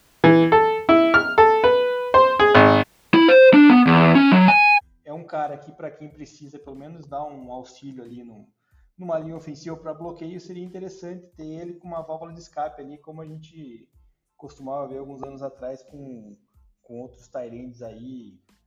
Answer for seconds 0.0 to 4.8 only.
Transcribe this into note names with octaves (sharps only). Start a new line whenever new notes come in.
E3
A4
E4
F6
A4
B4
C5
G#4
G#1
E4
C5
D4
B3
E2
C#4
F#3
G#5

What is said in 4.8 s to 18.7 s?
é um cara que, para quem precisa pelo menos dar um auxílio ali no, numa linha ofensiva para bloqueio, seria interessante ter ele com uma válvula de escape ali, como a gente costumava ver alguns anos atrás com, com outros Tyrands aí,